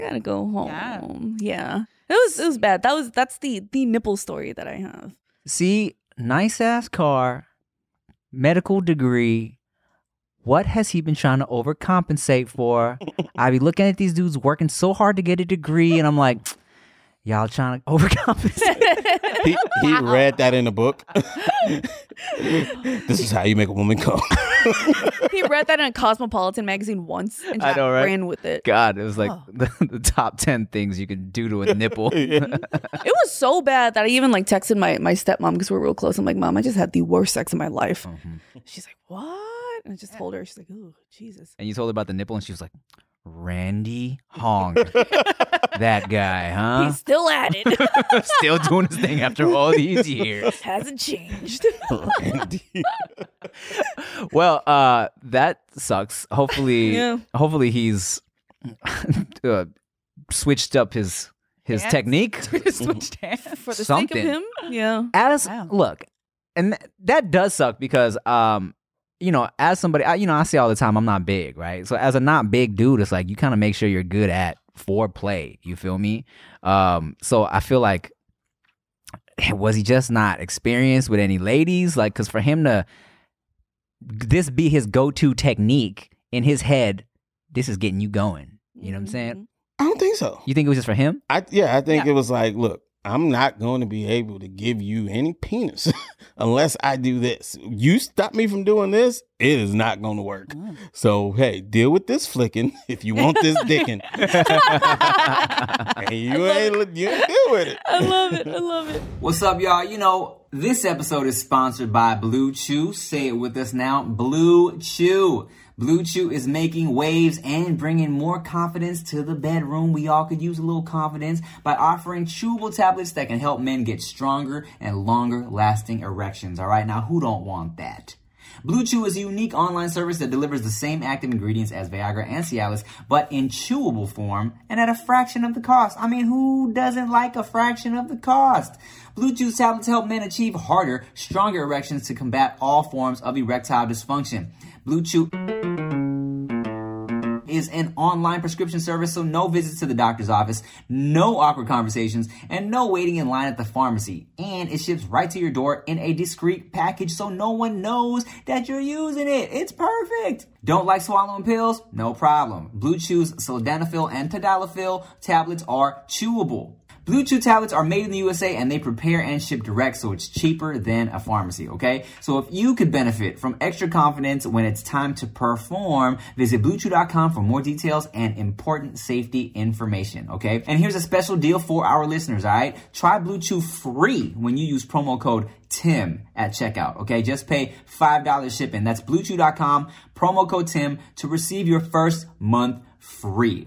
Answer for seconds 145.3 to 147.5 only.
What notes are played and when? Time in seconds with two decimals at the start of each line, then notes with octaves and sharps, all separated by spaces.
145.33 F#3
145.48 A3
145.63 F3
145.78 D#3
145.91 C#3
146.50 A#2
146.64 A2
147.09 A#2
147.23 A#2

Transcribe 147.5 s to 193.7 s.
is an online prescription service, so no visits to the doctor's office, no awkward conversations, and no waiting in line at the pharmacy. And it ships right to your door in a discreet package so no one knows that you're using it. It's perfect. Don't like swallowing pills? No problem. Blue Chew's sildenafil and tadalafil tablets are chewable. Blue Chew tablets are made in the USA and they prepare and ship direct, so it's cheaper than a pharmacy, okay? So if you could benefit from extra confidence when it's time to perform, visit BlueChew.com for more details and important safety information, okay? And here's a special deal for our listeners, alright? Try Blue Chew free when you use promo code TIM at checkout, okay? Just pay $5 shipping. That's BlueChew.com, promo code TIM to receive your first month free,